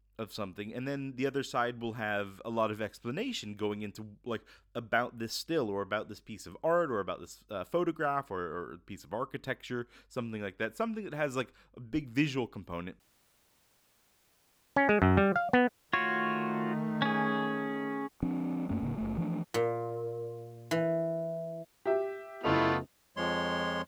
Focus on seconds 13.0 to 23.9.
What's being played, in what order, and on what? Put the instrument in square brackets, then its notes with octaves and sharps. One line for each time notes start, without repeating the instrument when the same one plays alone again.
[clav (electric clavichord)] C#4
G#3
F#2
G3
F5
B3
[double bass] D#3 A3 [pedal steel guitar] F4 F#4 C#5
[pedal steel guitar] C#4 G#4
[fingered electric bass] F3 C4 D4
F#2 A3 A#3 C#4
F1 A#2 D3 A#3
F#1 A3
E3 F3 A3 D4
[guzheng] A#2
E3
[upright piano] G4 E5
[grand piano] F#1 D#5 F7 [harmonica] A3 B3 F4 [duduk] E4
[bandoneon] F2 F3 G#3 C#5 C6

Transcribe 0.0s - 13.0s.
of something and then the other side will have a lot of explanation going into like about this still or about this piece of art or about this uh, photograph or, or piece of architecture something like that something that has like a big visual component